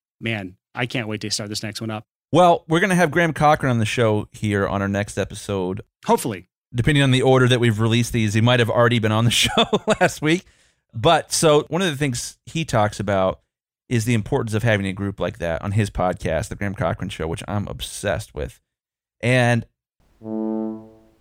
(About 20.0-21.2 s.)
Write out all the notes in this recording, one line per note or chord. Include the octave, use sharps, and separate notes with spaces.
A2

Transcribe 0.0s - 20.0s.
man, I can't wait to start this next one up. Well, we're going to have Graham Cochran on the show here on our next episode. Hopefully. Depending on the order that we've released these, he might have already been on the show last week. But so one of the things he talks about is the importance of having a group like that on his podcast, The Graham Cochran Show, which I'm obsessed with. And